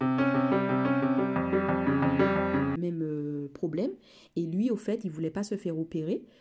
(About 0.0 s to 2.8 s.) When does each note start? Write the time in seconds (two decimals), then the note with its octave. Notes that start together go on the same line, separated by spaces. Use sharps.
0.01 C3
0.18 C#4
0.34 C3
0.52 G3
0.69 C3
0.85 C#4
1.02 C3
1.18 G3
1.36 F2
1.53 G3
1.69 F2
1.87 C#3
2.02 F2
2.19 G3
2.36 F2
2.54 C#3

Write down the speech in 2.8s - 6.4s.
même euh, problème. Et lui, au fait, il voulait pas se faire opérer.